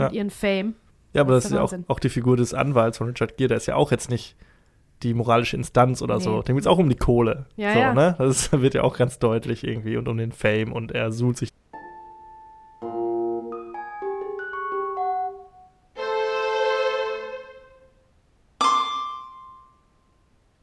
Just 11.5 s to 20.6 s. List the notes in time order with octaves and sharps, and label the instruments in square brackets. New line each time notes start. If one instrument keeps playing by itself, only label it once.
[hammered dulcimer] A5
A#2 C6
[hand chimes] D#6
G#5
G4
G#4
F#6
C#6
G4
F#5
[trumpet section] A3 A4 [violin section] C5
[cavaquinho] C6 D6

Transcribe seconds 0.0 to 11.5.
mit ihren Fame. Ja, aber Das das ist ja auch, auch die Figur des Anwalts von Richard Gere, der ist ja auch jetzt nicht die moralische Instanz oder so. Nee. Dem geht es auch um die Kohle. Ja, so, ja. Ne? Das wird ja auch ganz deutlich irgendwie und um den Fame und er suhlt sich